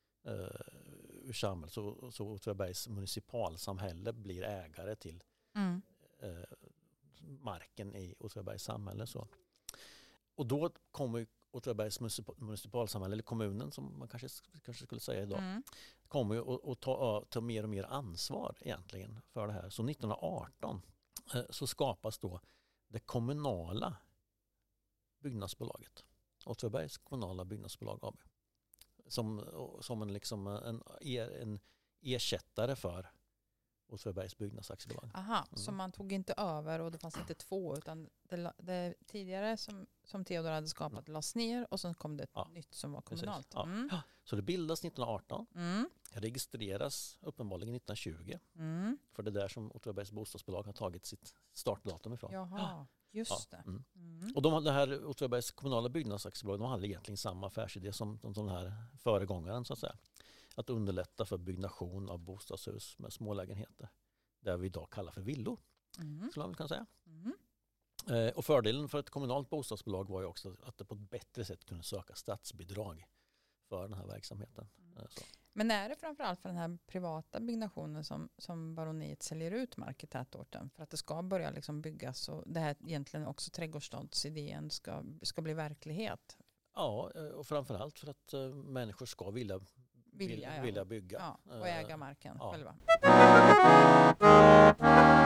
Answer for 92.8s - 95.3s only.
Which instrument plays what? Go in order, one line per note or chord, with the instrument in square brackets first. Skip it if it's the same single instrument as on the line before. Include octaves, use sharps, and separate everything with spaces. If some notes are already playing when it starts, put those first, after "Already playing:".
[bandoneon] E5
A#2 F#3 B3 D#4 C#5
B4
A#4
G#4
F#4
C#3 E3 B3 D#4 G#4
D#2 D#3 G#3 G#4
D#2 D#3 A#3 C#4
B4